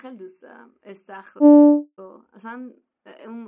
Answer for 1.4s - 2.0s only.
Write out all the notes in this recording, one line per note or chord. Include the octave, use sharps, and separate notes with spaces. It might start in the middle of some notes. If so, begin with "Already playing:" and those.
Already playing: D4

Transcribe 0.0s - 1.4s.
خیلی دوست دارم استخر